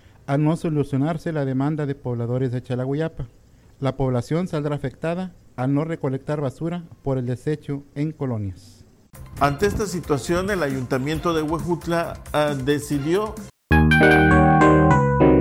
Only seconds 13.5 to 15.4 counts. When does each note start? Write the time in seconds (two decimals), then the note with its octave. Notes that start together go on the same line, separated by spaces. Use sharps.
13.71 D#2 G#5
13.91 G5
14.01 D#3 G3 F#5
14.11 G5
14.31 D#2 C#5
14.61 D#3 G3 C5
14.90 C#2 B4
15.20 C3 D#3 F#3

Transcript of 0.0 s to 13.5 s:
al no solucionarse la demanda de pobladores de Chalaguyapa. La población saldrá afectada al no recolectar basura por el desecho en colonias. Ante esta situación, el ayuntamiento de Huejutla ah, decidió